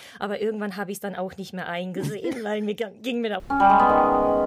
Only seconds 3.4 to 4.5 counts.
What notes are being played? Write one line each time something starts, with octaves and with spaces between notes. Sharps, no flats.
C#4
G3
G#3
B3
D#3